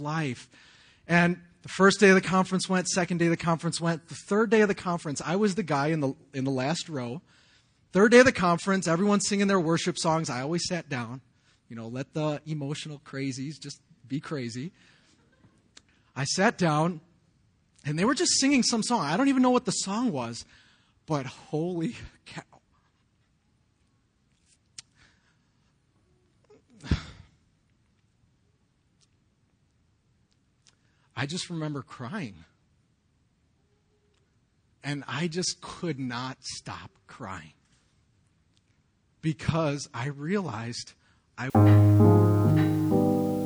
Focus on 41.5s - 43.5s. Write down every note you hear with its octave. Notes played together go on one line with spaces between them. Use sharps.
G#2
F3 G#3
D#3
G3 B3